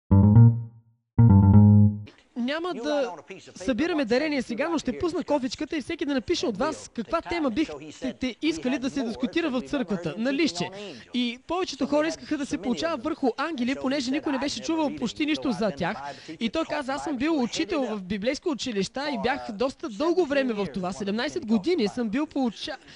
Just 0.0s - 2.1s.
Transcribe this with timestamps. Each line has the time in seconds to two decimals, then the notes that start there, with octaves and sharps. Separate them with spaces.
0.11 G2
0.23 G#2
0.35 A#2
1.19 A#2
1.30 G2
1.43 G2
1.53 G#2